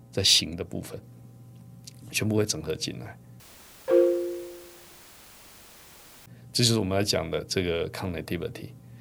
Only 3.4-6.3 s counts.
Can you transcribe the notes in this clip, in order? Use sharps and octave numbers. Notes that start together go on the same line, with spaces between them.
F4 A#4 C5